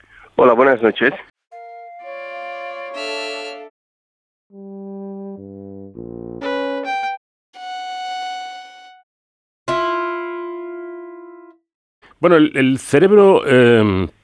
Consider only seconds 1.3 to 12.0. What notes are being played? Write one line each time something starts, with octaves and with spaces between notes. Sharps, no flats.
A#4 F5
F4 C#5 D5
D4 A4 E5 F6
G3
G2
A#1
C#4 B4
G5
F#5
E4 F4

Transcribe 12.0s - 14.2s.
Bueno, el, el cerebro, eh,